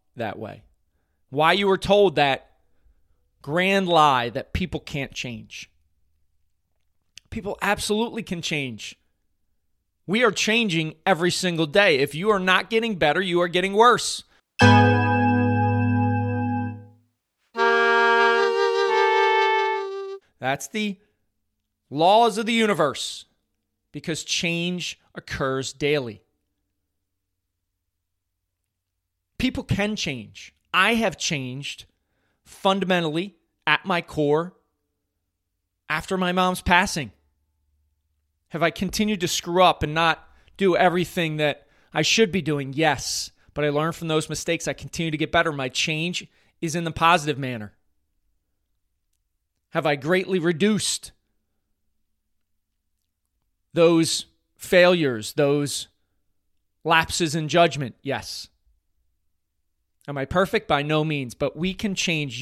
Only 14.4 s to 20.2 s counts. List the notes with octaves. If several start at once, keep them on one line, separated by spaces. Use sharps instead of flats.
G#2 B3 G#5 G6 E7
A#3 G4 A#4
A4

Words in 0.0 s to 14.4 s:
that way, why you were told that grand lie that people can't change. People absolutely can change. We are changing every single day. If you are not getting better, you are getting worse.